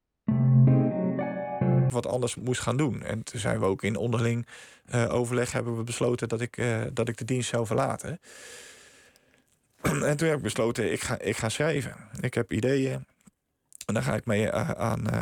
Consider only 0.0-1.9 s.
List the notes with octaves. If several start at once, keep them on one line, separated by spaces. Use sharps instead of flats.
C3 A3
A3 C4 D#4 G4 G#4 D#5
F#3
D5 F#5 G#5
C3 F#3 A3 F4 C5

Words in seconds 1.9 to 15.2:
wat anders moest gaan doen. En toen zijn we ook in onderling eh, overleg hebben we besloten dat ik, dat ik de dienst zou verlaten. En toen heb ik besloten, ik ga, ik ga schrijven. Ik heb ideeën. En daar ga ik mee aan,